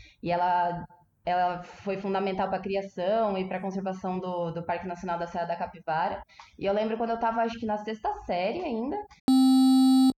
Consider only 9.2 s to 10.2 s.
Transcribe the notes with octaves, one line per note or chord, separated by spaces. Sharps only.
C4